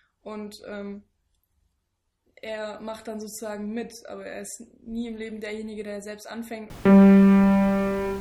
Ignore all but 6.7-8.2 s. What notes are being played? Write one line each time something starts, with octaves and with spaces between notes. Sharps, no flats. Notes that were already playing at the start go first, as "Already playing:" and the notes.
G3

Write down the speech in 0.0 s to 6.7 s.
Und ähm, er macht dann sozusagen mit, aber er ist nie im Leben derjenige, der selbst anfängt.